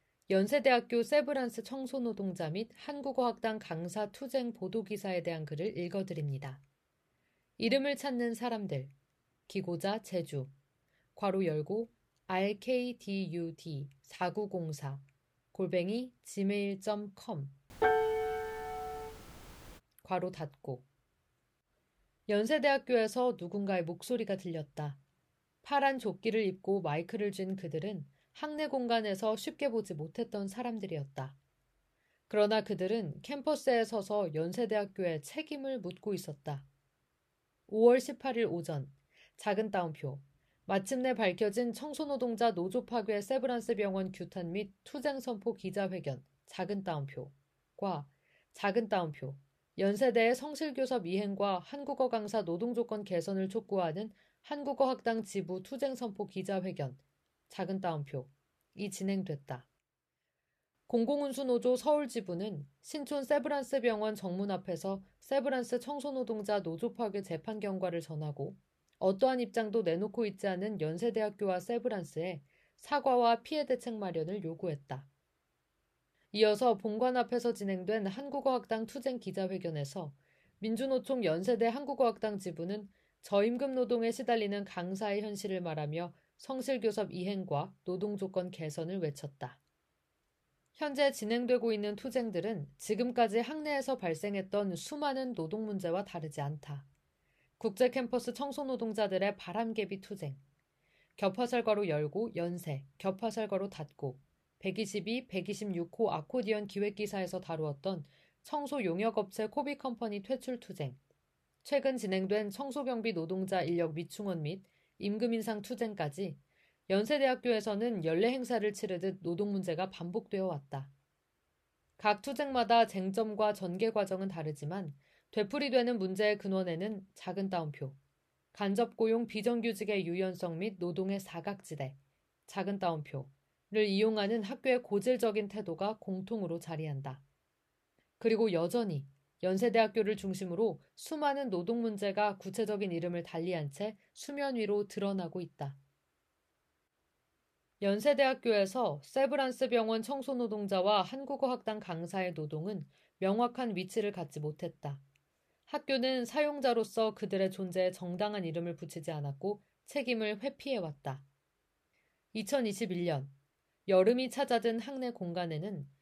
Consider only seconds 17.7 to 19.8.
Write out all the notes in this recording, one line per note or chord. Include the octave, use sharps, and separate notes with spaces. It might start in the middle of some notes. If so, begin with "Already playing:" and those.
A4 F#5 G6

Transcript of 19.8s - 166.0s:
괄호 닫고 연세대학교에서 누군가의 목소리가 들렸다. 파란 조끼를 입고 마이크를 쥔 그들은 학내 공간에서 쉽게 보지 못했던 사람들이었다. 그러나 그들은 캠퍼스에 서서 연세대학교에 책임을 묻고 있었다. 5월 18일 오전 작은 따옴표 마침내 밝혀진 청소노동자 노조 파괴 세브란스 병원 규탄 및 투쟁 선포 기자회견 작은 따옴표과 작은 따옴표 연세대의 성실교섭 이행과 한국어 강사 노동조건 개선을 촉구하는 한국어학당 지부 투쟁선포 기자회견 작은 따옴표 이 진행됐다. 공공운수노조 서울지부는 신촌 세브란스 병원 정문 앞에서 세브란스 청소노동자 노조 파괴 재판 경과를 전하고 어떠한 입장도 내놓고 있지 않은 연세대학교와 세브란스에 사과와 피해 대책 마련을 요구했다. 이어서 본관 앞에서 진행된 한국어학당 투쟁 기자회견에서 민주노총 연세대 한국어학당 지부는 저임금 노동에 시달리는 강사의 현실을 말하며 성실교섭 이행과 노동조건 개선을 외쳤다. 현재 진행되고 있는 투쟁들은 지금까지 학내에서 발생했던 수많은 노동 문제와 다르지 않다. 국제 캠퍼스 청소노동자들의 바람개비 투쟁, 겹화살과로 열고 연세, 겹화살과로 닫고 122, 126호 아코디언 기획기사에서 다루었던 청소 용역업체 코비컴퍼니 퇴출 투쟁, 최근 진행된 청소경비 노동자 인력 미충원 및 임금 인상 투쟁까지 연세대학교에서는 연례 행사를 치르듯 노동 문제가 반복되어 왔다. 각 투쟁마다 쟁점과 전개 과정은 다르지만 되풀이되는 문제의 근원에는 작은 따옴표, 간접 고용 비정규직의 유연성 및 노동의 사각지대, 작은 따옴표, 를 이용하는 학교의 고질적인 태도가 공통으로 자리한다. 그리고 여전히 연세대학교를 중심으로 수많은 노동 문제가 구체적인 이름을 달리한 채 수면 위로 드러나고 있다. 연세대학교에서 세브란스 병원 청소노동자와 한국어학당 강사의 노동은 명확한 위치를 갖지 못했다. 학교는 사용자로서 그들의 존재에 정당한 이름을 붙이지 않았고 책임을 회피해왔다. 2021년 여름이 찾아든 학내 공간에는